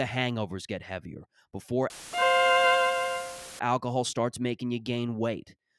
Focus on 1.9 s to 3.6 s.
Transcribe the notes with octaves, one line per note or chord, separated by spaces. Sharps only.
C5 F5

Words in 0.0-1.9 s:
hangovers get heavier, before